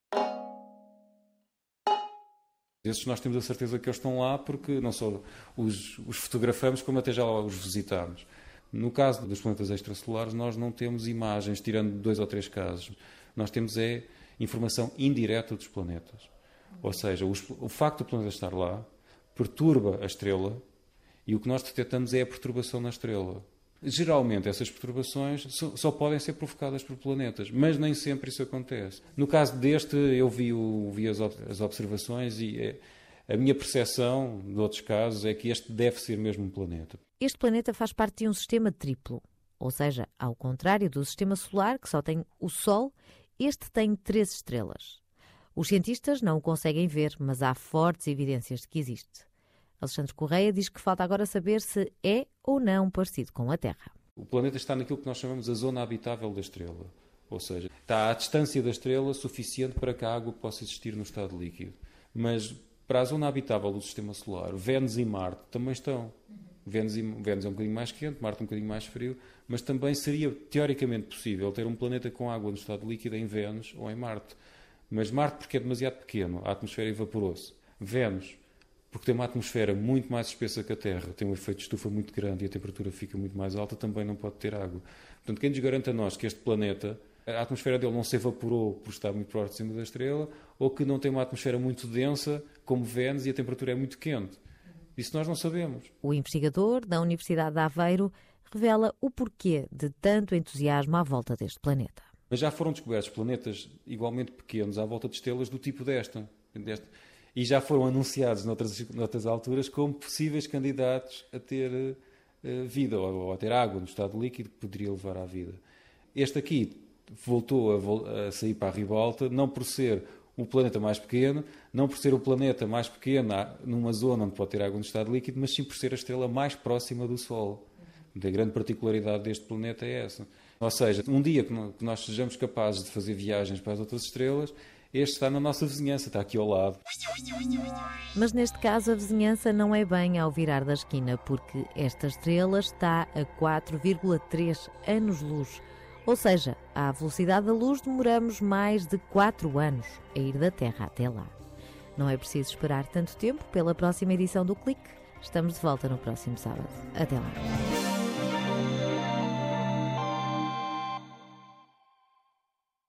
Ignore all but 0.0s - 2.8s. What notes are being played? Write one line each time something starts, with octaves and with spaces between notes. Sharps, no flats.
G#3 B3 C#4
G#4